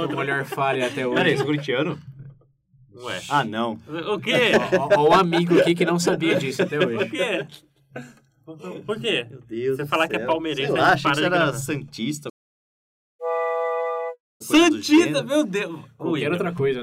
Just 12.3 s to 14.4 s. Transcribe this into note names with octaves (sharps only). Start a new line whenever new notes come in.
B4 E5 G#5 D6